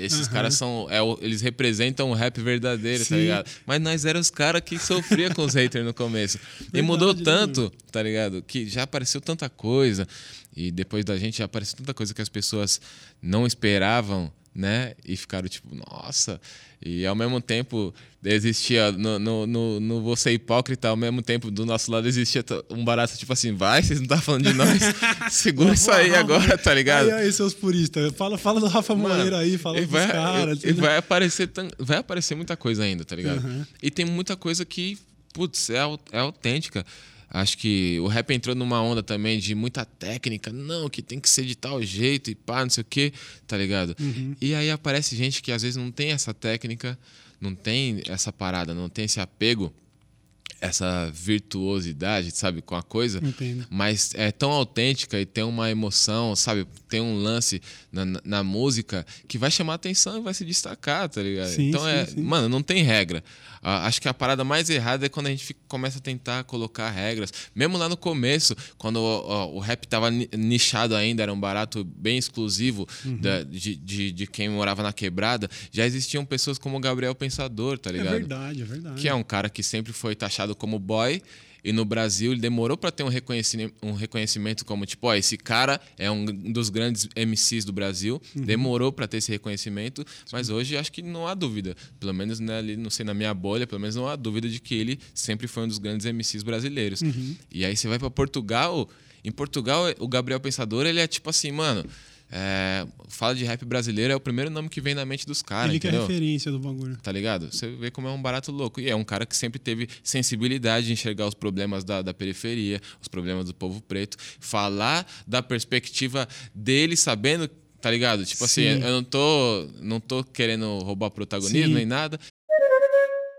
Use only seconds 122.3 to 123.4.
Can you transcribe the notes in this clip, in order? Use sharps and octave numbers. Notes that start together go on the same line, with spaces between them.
D#5
C#5
C5
C#5
C#5